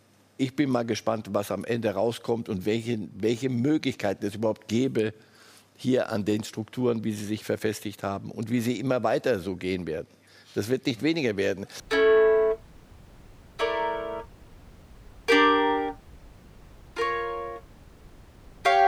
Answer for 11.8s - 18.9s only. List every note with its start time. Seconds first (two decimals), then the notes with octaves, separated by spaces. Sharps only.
11.91 A3 C#4 E4
13.59 A3 E4 A#4 D5
15.28 D4 G4 A#4
16.96 F4 A#4 C#5
18.65 G4 C#5 F5